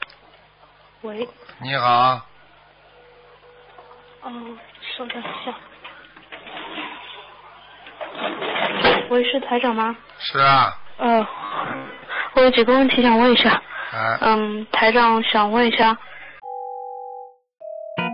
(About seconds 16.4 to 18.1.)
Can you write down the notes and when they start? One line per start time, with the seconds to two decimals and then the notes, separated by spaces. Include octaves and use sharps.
16.42 B4 G5 G#5
17.60 D#5 E5
17.98 F3 A#3 A#4 B4 F5 F#5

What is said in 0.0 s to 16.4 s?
喂，你好，哦，稍等一下。喂，是台长吗？是啊，呃，我有几个问题想问一下。啊，嗯，台长想问一下，